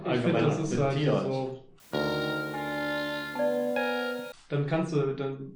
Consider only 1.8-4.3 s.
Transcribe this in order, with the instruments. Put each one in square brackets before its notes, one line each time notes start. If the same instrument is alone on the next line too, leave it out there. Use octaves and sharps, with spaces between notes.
[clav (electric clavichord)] D2 [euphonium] D#3 [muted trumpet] A#4
[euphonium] D4 [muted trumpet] F4 [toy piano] G#5
[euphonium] B3 [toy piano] D5 A5
[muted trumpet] A#4 [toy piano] C5 [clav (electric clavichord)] G#5